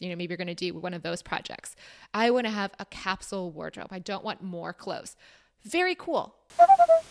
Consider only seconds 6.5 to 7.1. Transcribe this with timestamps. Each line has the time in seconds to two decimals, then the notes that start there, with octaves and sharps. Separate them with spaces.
6.59 F5
6.68 G5
6.79 F5
6.88 E5